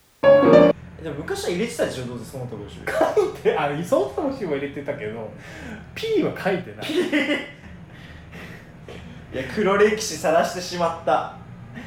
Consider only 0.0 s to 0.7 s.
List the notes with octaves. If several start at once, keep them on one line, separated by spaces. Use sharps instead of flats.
D2 C#5
D3 F3 A#3 C#4
D5